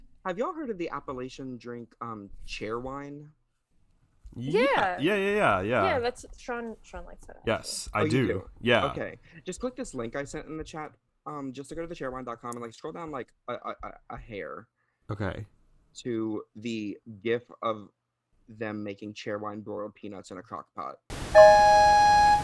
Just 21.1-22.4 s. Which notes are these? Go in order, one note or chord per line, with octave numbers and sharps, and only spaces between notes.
D#5 G#5 C6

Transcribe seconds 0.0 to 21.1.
have y'all heard of the Appalachian drink um Cheerwine? Yeah. Yeah, yeah, yeah, yeah. yeah, that's Sean. Sean likes that. actually. yes, I Oh, do. do? Yeah. Okay. Just click this link I sent in the chat. Um, just to go to the cheerwine.com and like scroll down like a, a, a- a hair Okay. to the gif of them making chair wine broiled peanuts in a crock pot.